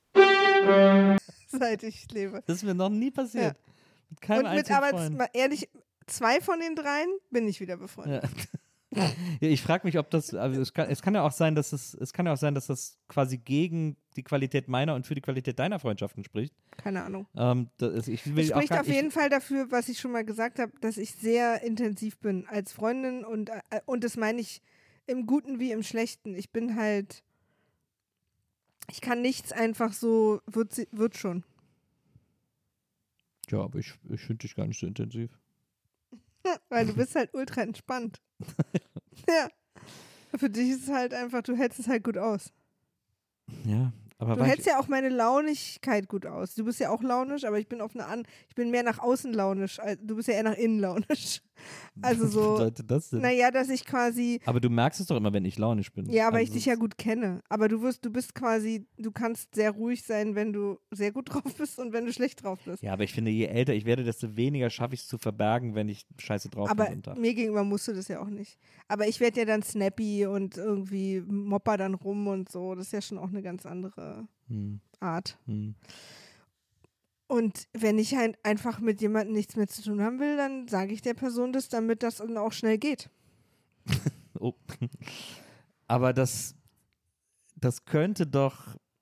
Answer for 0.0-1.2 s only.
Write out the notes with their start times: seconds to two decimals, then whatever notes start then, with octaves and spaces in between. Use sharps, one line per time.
0.17 G4
0.64 G3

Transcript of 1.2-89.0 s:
seit ich lebe. Das ist mir noch nie passiert. Mit keinem Und mit aber Freund. ehrlich, zwei von den dreien bin ich wieder befreundet. Ja. Ich frage mich, ob das, also es kann, es kann ja auch sein, dass es, es kann ja auch sein, dass das quasi gegen die Qualität meiner und für die Qualität deiner Freundschaften spricht. Keine Ahnung. Ähm, das ist, ich will Es spricht gar, auf ich, jeden Fall dafür, was ich schon mal gesagt habe, dass ich sehr intensiv bin als Freundin und, äh, und das meine ich im Guten wie im Schlechten. Ich bin halt, ich kann nichts einfach so, wird, wird schon. Ja, aber ich, ich finde dich gar nicht so intensiv. Weil du bist halt ultra entspannt. ja. Für dich ist es halt einfach, du hältst es halt gut aus. Ja, aber Du hältst ja auch meine Launigkeit gut aus. Du bist ja auch launisch, aber ich bin auf eine an, ich bin mehr nach außen launisch. Du bist ja eher nach innen launisch. Also was so, bedeutet das denn? naja, dass ich quasi, Aber du merkst es doch immer, wenn ich launisch bin. ja, aber Also ich dich ja gut kenne. Aber du wirst, du bist quasi, du kannst sehr ruhig sein, wenn du sehr gut drauf bist und wenn du schlecht drauf bist. Ja, aber ich finde, je älter ich werde, desto weniger schaffe ich es zu verbergen, wenn ich scheiße drauf aber bin. Tag. mir gegenüber musst du das ja auch nicht. Aber ich werde ja dann snappy und irgendwie mopper dann rum und so. Das ist ja schon auch eine ganz andere Hm, Art. hm. Und wenn ich halt einfach mit jemandem nichts mehr zu tun haben will, dann sage ich der Person das, damit das dann auch schnell geht. Oh. Aber das, das könnte doch,